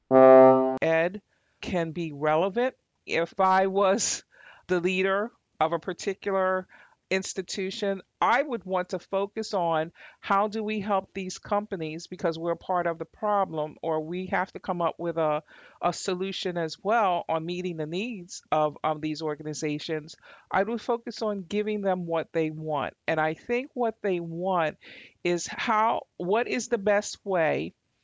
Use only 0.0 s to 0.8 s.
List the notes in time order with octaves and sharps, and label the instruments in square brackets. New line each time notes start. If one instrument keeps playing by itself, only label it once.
[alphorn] C3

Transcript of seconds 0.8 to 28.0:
ed can be relevant if I was the leader of a particular institution, I would want to focus on how do we help these companies because we're part of the problem, or we have to come up with a, a solution as well on meeting the needs of um, these organizations. I would focus on giving them what they want. And I think what they want is how, what is the best way